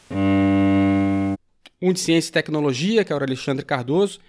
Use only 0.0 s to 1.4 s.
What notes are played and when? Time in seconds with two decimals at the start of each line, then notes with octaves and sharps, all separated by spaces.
0.13 G2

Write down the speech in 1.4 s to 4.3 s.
Um de Ciência e Tecnologia, que era o Alexandre Cardoso.